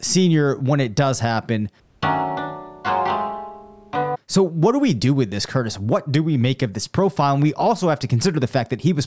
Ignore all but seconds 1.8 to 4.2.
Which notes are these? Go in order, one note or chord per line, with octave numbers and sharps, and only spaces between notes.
D#3 F#3 A3 C#4 D4
D4
F#3 G#3 A#3 F4 F#4
G#3 A3 G4
D3 B3